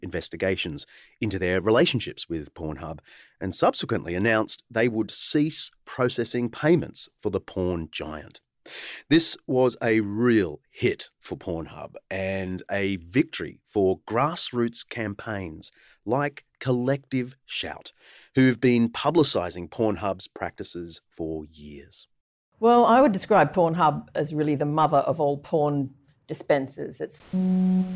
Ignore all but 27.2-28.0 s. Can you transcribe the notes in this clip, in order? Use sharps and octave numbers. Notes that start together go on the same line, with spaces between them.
F#3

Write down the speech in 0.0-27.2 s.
investigations into their relationships with Pornhub and subsequently announced they would cease processing payments for the porn giant. This was a real hit for Pornhub and a victory for grassroots campaigns like Collective Shout, who've been publicising Pornhub's practices for years. Well, I would describe Pornhub as really the mother of all porn dispensers. It's